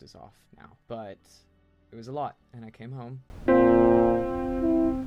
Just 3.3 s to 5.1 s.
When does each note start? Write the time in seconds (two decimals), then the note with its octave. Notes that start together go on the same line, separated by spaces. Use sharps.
3.48 A#2 C4 F4 C5
4.61 E4